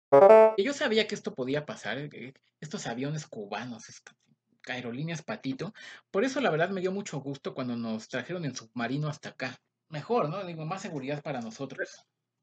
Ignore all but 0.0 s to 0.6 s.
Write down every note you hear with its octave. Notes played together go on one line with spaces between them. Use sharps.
C#3
G3
A3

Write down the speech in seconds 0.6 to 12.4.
Eh, yo sabía que esto podía pasar, estos aviones cubanos, aerolíneas Patito. Por eso la verdad me dio mucho gusto cuando nos trajeron en submarino hasta acá. Mejor, ¿no? Digo, más seguridad para nosotros.